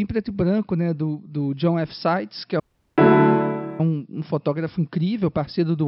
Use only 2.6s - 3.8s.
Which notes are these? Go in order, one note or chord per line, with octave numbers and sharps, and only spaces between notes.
D3 F#3 A3 E4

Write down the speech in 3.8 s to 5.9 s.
um, um fotógrafo incrível, parceiro do